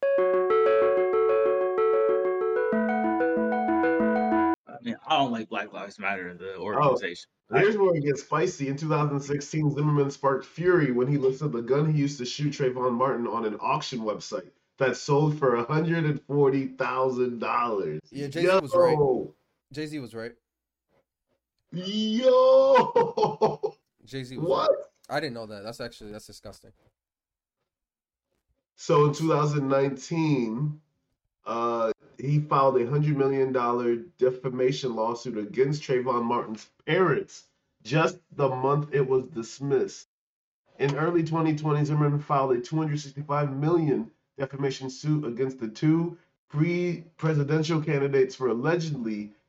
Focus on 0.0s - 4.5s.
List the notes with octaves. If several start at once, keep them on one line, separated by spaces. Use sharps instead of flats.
C#5
F#4
F#4
A4
C#5
F#4
F#4
A4
C#5
F#4
F#4
A4
C#5
F#4
F#4
A4
B4
A3
F#5
E4
B4
A3
F#5
E4
B4
A3
F#5
E4